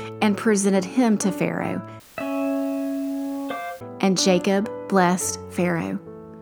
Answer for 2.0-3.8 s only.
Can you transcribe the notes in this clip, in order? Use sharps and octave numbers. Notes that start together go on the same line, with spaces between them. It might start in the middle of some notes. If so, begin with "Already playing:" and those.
C#4 E5
C5 F5 D6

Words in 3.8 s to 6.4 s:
and Jacob blessed Pharaoh.